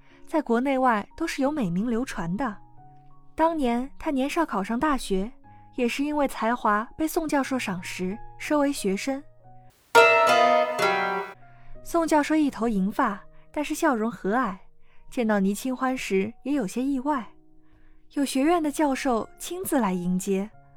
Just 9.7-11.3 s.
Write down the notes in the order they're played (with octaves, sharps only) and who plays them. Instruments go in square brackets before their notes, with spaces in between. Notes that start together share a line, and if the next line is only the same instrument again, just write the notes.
[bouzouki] D4 E5 [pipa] A#4
[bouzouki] B3 D#4 F4
F#3 G3